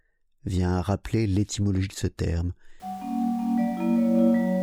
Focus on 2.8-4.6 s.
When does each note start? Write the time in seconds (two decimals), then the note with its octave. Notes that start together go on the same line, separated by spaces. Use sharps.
2.82 G3 F#5
3.01 A#3 C#4
3.21 G3
3.39 A#3 C#4
3.58 F#3 D5
3.77 A#3 E4
3.96 F#3 C#5
4.15 A#3 E4
4.34 F#3